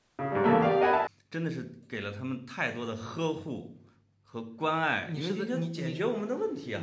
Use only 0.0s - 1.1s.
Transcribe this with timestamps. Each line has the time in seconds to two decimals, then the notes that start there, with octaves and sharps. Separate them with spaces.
0.19 C#3
0.32 G#2 G3
0.44 E2 C#3 A3 A#3
0.62 G4 D5 F5
0.80 A#4 D#5 F#5 G#5 B5
0.93 E5 A5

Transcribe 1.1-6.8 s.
真的是给了他们太多的呵护和关爱，你你解决我们的问题啊。